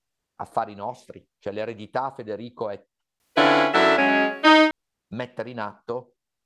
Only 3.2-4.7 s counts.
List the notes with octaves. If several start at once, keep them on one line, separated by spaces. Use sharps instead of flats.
D3 C4 C#4 E4 F4 B4
F#2 F#3 D4 E4 A4 E5
F#3 G#3 C#4
D#4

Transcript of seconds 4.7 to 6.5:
mettere in atto